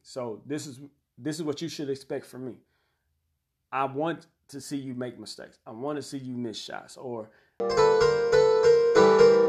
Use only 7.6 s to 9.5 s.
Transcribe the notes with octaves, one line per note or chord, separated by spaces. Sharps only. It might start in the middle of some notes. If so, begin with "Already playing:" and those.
Already playing: A#2 G3
C5
A4 B4
A#4 C5
A4 B4
A#4 C5
A2 E3 G3 A4 B4
A#4 C5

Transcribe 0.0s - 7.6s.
So this is this is what you should expect from me. I want to see you make mistakes. I want to see you miss shots or